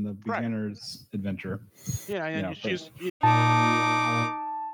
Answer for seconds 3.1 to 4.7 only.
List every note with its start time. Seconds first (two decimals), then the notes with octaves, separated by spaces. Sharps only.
3.23 A#2 D#4 A5 D6